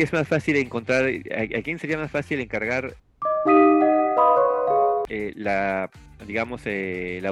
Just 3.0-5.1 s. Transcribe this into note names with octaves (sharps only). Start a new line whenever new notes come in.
D#5 D6
D#4 G4 F5 D#6 B6 D#7
D#5 F#5
B4 D#5 F5 B5 C6 D#6
B4 C#5 C#6
G#4 F5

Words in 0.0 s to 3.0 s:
es más fácil encontrar? ¿A, quién sería más fácil encargar